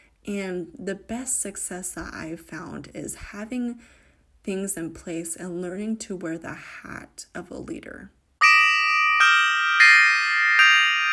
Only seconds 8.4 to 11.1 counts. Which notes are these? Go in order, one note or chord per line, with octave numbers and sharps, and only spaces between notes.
D6 D#6 A#6 B6 D7 E7
D#6 F6 G6 D7 E7 G7
A6 A#6 C7 D#7
D#6 G6 D7 F7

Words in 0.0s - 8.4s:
And the best success that I've found is having things in place and learning to wear the hat of a leader.